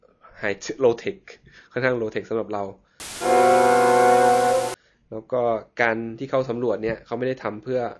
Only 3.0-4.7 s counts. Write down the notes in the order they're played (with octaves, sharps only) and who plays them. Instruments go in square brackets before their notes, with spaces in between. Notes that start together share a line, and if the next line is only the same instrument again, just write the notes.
[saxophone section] G2 B2 C4 F4 F#4